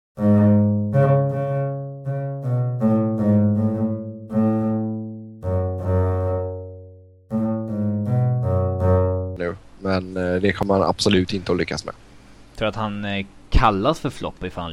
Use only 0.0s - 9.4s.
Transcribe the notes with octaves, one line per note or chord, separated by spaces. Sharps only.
G#2
C#3
C#3
C#3
B2
A2
G#2
A2
A2
F#2
F#2
A2
G#2
B2
F#2
F#2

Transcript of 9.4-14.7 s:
nu. Men eh, det kommer han absolut inte att lyckas med. Tror att han eh, kallas för flopp ifall han